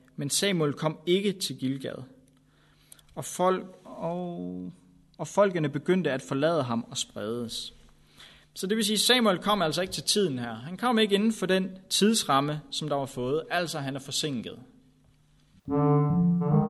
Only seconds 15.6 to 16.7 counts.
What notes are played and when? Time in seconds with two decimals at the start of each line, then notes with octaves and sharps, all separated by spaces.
15.68 D3 C#4
16.10 F3
16.41 D3
16.50 D#3 G#3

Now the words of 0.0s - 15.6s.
men Samuel kom ikke til Gilgad. Og, folk, og, og folkene begyndte at forlade ham og spredes. Så det vil sige, Samuel kom altså ikke til tiden her. Han kom ikke inden for den tidsramme, som der var fået, altså han er forsinket.